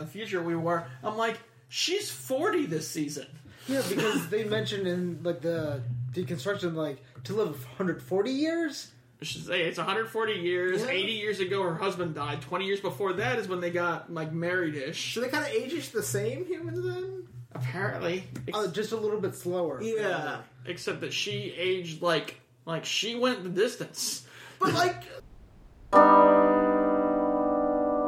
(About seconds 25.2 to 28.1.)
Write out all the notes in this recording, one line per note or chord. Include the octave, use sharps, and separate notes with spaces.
G3 B3 D4 D#4